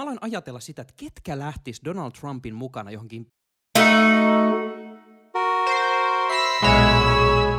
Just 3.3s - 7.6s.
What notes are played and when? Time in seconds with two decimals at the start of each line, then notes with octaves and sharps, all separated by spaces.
3.75 A3 D#4 F#4
5.35 F#4 A#4
5.67 C5
6.30 C5 E5 B5 E6 A#6 C7
6.62 B1 A#2 G#3 E4 G#4 C#5 F#5
7.07 G#5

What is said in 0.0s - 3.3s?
aloin ajatella sitä, että ketkä lähtis Donald Trumpin mukana johonkin